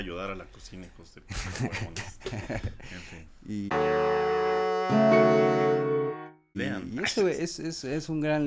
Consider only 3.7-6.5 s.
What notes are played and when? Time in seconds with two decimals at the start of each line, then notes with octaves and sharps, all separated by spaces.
3.71 D#2 F#3 A4 C#5
4.89 C#3 A3
5.10 D#3 F#4 A4 C#7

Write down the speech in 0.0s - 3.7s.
a ayudar a la cocina, hijos de. Y,